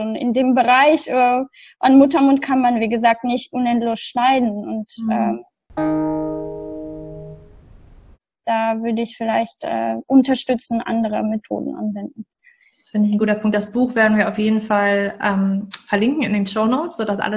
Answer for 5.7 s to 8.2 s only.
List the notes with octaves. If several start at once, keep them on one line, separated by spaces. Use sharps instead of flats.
D#3 D#4 G#4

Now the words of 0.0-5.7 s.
Und in dem Bereich äh, an Muttermund kann man, wie gesagt, nicht unendlos schneiden. Und mhm. äh,